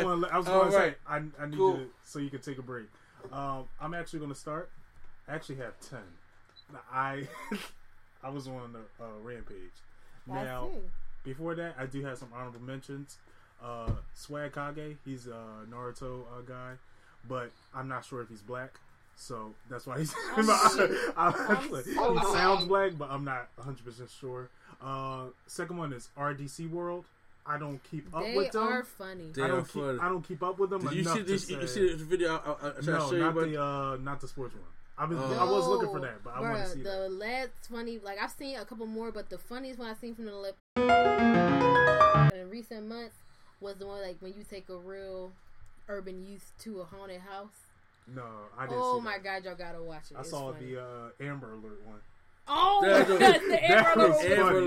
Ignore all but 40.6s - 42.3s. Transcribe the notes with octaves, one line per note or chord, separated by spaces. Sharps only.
B3
F5
G#4
A#3
F3
C#3
B4
G#6
D#5
D6
D2